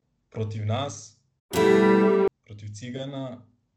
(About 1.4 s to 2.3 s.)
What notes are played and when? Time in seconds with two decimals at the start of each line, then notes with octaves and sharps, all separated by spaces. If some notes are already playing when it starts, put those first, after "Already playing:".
1.53 B2 G3 A3 E4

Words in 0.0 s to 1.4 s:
protiv nas,